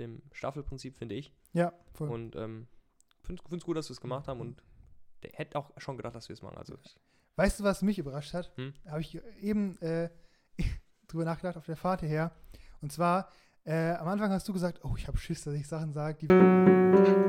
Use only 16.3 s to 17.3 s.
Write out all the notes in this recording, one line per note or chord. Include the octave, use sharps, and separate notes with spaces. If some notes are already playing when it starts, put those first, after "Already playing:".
Already playing: F#3
F#3
F#3
G3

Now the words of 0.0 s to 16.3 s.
dem Staffelprinzip, finde ich. Ja, voll. Und ähm, finde es gut, dass wir es gemacht haben und hätte auch schon gedacht, dass wir es machen. Also Weißt du, was mich überrascht hat? Hm? Habe ich eben äh, drüber nachgedacht auf der Fahrt hierher. Und zwar, äh, am Anfang hast du gesagt, oh, ich habe Schiss, dass ich Sachen sage, die